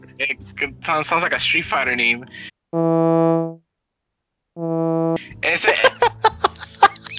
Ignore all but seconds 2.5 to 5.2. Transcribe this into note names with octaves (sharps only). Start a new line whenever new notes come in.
E3
E3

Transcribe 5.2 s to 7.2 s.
Ese,